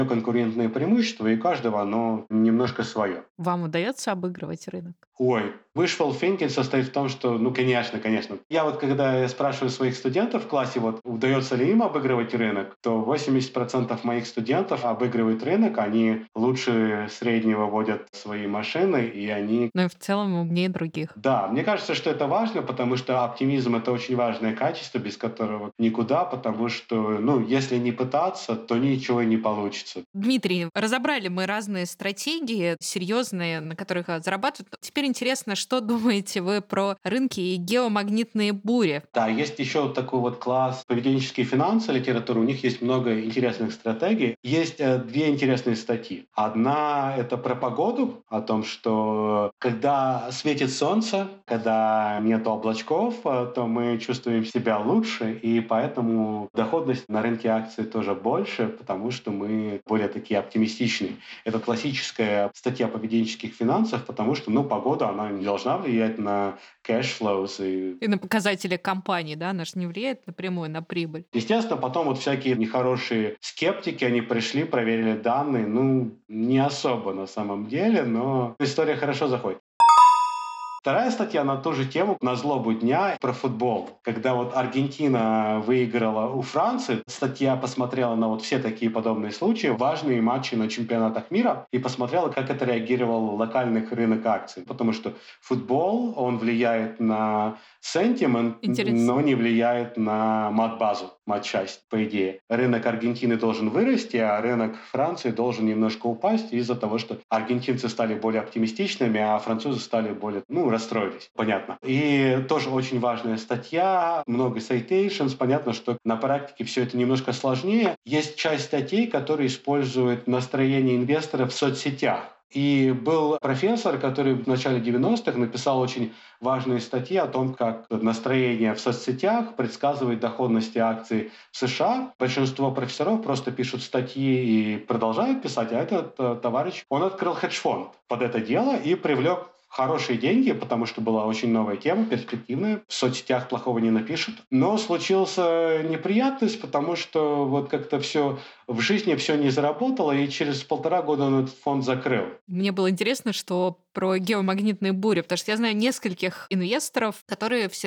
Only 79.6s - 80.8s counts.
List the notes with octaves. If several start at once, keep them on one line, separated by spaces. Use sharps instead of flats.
A#5
D#6
B5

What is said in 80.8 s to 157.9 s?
Вторая статья на ту же тему, на злобу дня, про футбол. Когда вот Аргентина выиграла у Франции, статья посмотрела на вот все такие подобные случаи, важные матчи на чемпионатах мира, и посмотрела, как это реагировал локальный рынок акций. Потому что футбол, он влияет на sentiment, но не влияет на мат-базу, мат-часть, по идее. Рынок Аргентины должен вырасти, а рынок Франции должен немножко упасть из-за того, что аргентинцы стали более оптимистичными, а французы стали более, ну, расстроились, понятно. И тоже очень важная статья, много citations, понятно, что на практике все это немножко сложнее. Есть часть статей, которые используют настроение инвесторов в соцсетях. И был профессор, который в начале 90-х написал очень важные статьи о том, как настроение в соцсетях предсказывает доходности акций в США. Большинство профессоров просто пишут статьи и продолжают писать, а этот э, товарищ, он открыл хедж-фонд под это дело и привлек хорошие деньги, потому что была очень новая тема, перспективная. В соцсетях плохого не напишут. Но случился неприятность, потому что вот как-то все в жизни все не заработало, и через полтора года он этот фонд закрыл. Мне было интересно, что про геомагнитные бури, потому что я знаю нескольких инвесторов, которые все